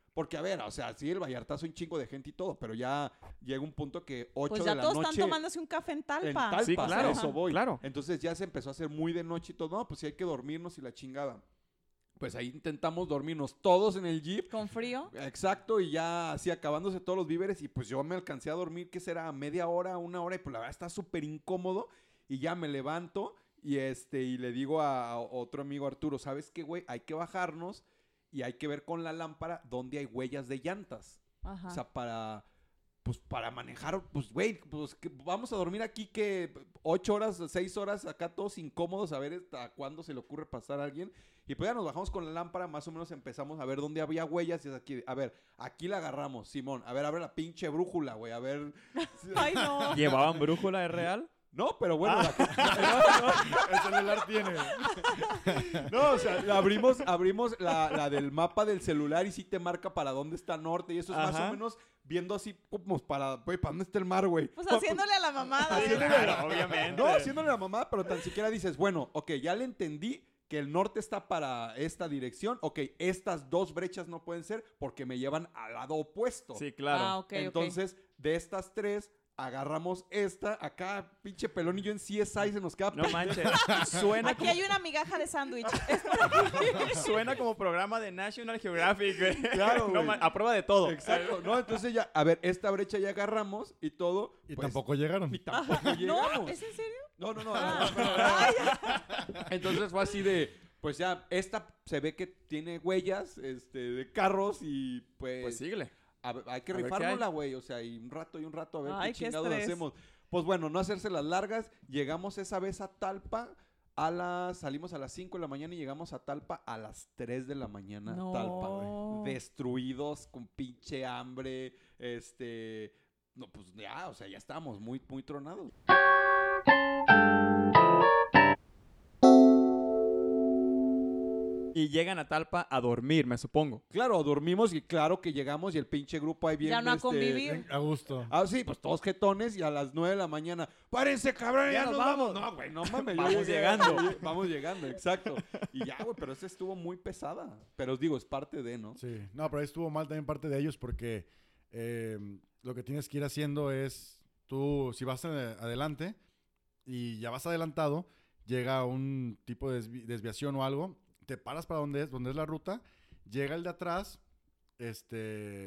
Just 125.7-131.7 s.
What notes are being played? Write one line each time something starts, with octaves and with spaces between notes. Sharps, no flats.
F#4 G4 C#5
C#4 A5 C6
G2 F#3 G#3 A4 F5 G5
C#2 E3 F3 A4 D#5 B5
A#4 C#5 D5
G2 C#3 E4 A5 A#5
C4 F#4 A4 E5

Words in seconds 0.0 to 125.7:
Porque, a ver, o sea, sí, el Vallartazo un chingo de gente y todo, pero ya llega un punto que 8 Pues de ya la todos noche... están tomándose un café en Talpa. En Talpa, Sí, a claro. eso voy. Claro. Entonces ya se empezó a hacer muy de noche y todo. No, pues sí hay que dormirnos y la chingada. Pues ahí intentamos dormirnos todos en el jeep. Con frío. Exacto, y ya así acabándose todos los víveres. Y pues yo me alcancé a dormir, que será media hora, una hora, y pues la verdad está súper incómodo. Y ya me levanto y este, y le digo a, a otro amigo Arturo, ¿sabes qué, güey? Hay que bajarnos y hay que ver con la lámpara dónde hay huellas de llantas. Ajá. O sea, para. Pues para manejar, pues, güey, pues que vamos a dormir aquí que ocho horas, seis horas acá todos incómodos a ver hasta cuándo se le ocurre pasar a alguien. Y pues ya nos bajamos con la lámpara, más o menos empezamos a ver dónde había huellas y es aquí, a ver, aquí la agarramos, Simón, a ver, abre la pinche brújula, güey, a ver. Ay, no. ¿Llevaban brújula de real? No, pero bueno, Ah. la- El celular tiene. No, o sea, la abrimos, abrimos la, la del mapa del celular y sí te marca para dónde está norte. Y eso es más o menos viendo así como para, güey, ¿para dónde está el mar, güey? Pues haciéndole a la mamada. Haciéndole- Claro, obviamente. No, haciéndole la mamá, pero tan siquiera dices, bueno, ok, ya le entendí que el norte está para esta dirección. Ok, estas dos brechas no pueden ser porque me llevan al lado opuesto. Sí, claro. Ah, ok, ok. Entonces, de estas tres, agarramos esta. Acá, pinche pelón y yo en CSI se nos queda No manches. Suena Aquí como, hay una migaja de sándwich. Suena como programa de National Geographic, güey. Claro, No güey. ma- a prueba de todo. Exacto, ¿no? Entonces ya, a ver, esta brecha ya agarramos y todo. Y pues, tampoco llegaron. Y tampoco ¿No? llegamos. ¿Es en serio? No, no, no. Ah. no, no, no, no. Entonces fue así de, pues ya, esta se ve que tiene huellas este, de carros y pues, Pues síguele. A hay que qué rifárnosla, güey. O sea, y un rato y un rato a ver Ay, qué qué chingados estrés. hacemos. Pues bueno, no hacerse las largas. Llegamos esa vez a Talpa. A las, salimos a las 5 de la mañana y llegamos a Talpa a las 3 de la mañana. No. Talpa, güey. Destruidos, con pinche hambre, este, no, pues ya, o sea, ya estábamos muy, muy tronados.